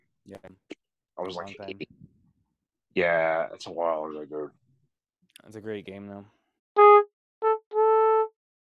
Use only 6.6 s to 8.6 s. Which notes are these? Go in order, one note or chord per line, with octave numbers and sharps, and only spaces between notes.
G#4
A4
A4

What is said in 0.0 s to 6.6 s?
Yeah, I was like, yeah, it's a while ago, dude. It's a great game though.